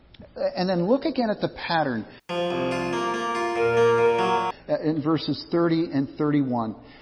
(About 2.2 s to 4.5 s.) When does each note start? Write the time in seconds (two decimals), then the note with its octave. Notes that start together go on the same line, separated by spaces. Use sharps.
2.29 F3
2.51 C2
2.71 F4
2.93 A#3
3.14 A#3
3.35 F4
3.56 A#2 A#4
3.77 A#3
3.98 A#2
4.19 F#3